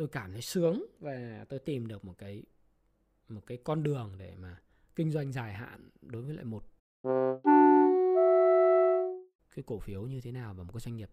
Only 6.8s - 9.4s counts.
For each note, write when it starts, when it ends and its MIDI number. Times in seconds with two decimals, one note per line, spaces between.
7.05 7.30 48
7.47 7.92 62
7.47 9.21 66
8.16 9.06 76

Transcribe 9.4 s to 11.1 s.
cái cổ phiếu như thế nào và một cái doanh nghiệp